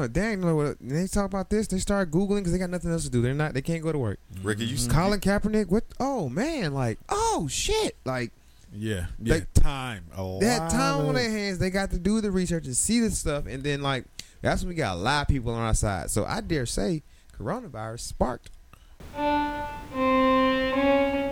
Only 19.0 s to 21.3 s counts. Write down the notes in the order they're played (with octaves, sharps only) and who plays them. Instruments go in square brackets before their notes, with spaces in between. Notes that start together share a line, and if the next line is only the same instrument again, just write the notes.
[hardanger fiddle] D4
C4
C#4